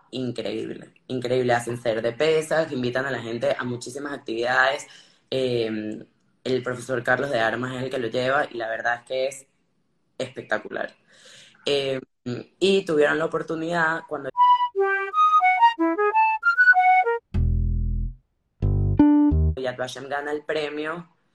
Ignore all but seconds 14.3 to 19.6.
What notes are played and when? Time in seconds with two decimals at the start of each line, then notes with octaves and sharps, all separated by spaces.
14.36 B5
14.77 G4
15.13 D#6
15.41 F#5
15.59 A#5
15.78 E4
15.97 G#4
16.12 A5
16.43 F6
16.57 F#6
16.75 F#5
17.05 A#4
17.34 E1
18.62 G1
18.99 D4
19.31 D#2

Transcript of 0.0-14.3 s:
increíble, increíble, hacen ser de pesas, invitan a la gente a muchísimas actividades. Em, el profesor Carlos de Armas es el que lo lleva y la verdad es que es espectacular. Y tuvieron la oportunidad, cuando